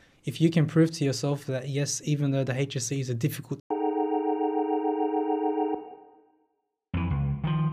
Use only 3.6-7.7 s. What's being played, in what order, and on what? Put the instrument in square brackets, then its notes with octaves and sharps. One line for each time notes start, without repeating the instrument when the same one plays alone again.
[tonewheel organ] D#4 G#4 A4 F#5 G5 A#5
[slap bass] F2 E3
C#2
D#3 F3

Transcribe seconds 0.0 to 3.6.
If you can prove to yourself that, yes, even though the HSC is a difficult